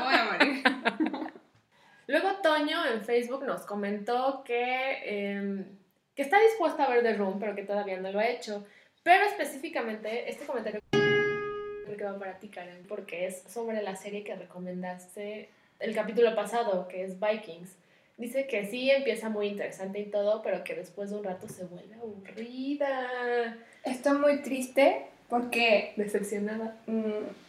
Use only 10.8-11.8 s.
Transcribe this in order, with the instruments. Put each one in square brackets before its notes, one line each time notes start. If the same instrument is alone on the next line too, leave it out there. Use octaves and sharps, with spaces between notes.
[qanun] G#4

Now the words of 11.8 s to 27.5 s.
creo que va para ti, Karen, porque es sobre la serie que recomendaste el capítulo pasado, que es Vikings. Dice que sí empieza muy interesante y todo, pero que después de un rato se vuelve aburrida. Estoy muy triste porque, Decepcionada mm,